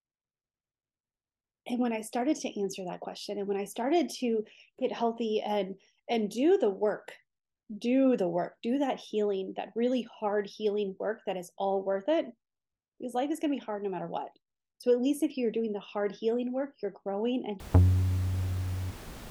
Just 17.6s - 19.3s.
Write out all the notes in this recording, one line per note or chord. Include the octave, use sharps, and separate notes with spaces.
F#2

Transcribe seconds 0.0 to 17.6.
And when I started to answer that question and when I started to get healthy and and do the work, do the work, do that healing, that really hard healing work that is all worth it, because life is going to be hard no matter what. So at least if you're doing the hard healing work, you're growing and